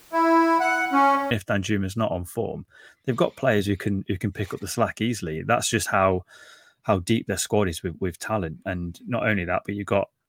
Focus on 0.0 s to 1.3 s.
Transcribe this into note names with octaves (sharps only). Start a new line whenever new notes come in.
E4
F#5
C#4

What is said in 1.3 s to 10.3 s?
if Danjuma's not on form, they've got players who can who can pick up the slack easily. That's just how how deep their squad is with, with talent. And not only that, but you've got